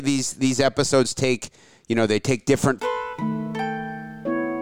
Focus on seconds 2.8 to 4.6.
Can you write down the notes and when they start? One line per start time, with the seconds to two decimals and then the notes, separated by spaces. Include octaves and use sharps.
2.81 A4 B4 C6
3.18 D#3 A3 B5
3.55 A4 G5
4.25 B3 E4 C#5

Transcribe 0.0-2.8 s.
these these episodes take you know, they take different